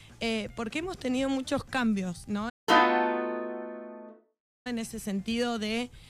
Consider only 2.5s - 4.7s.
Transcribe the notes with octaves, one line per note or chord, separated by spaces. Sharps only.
A3 B3 D#4 F4 F#4 A4